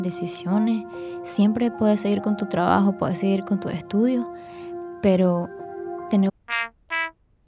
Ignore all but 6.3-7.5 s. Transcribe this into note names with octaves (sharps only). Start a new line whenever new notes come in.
A#3
E4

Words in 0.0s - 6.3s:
decisiones. Siempre puedes seguir con tu trabajo, puedes seguir con tus estudios, pero tener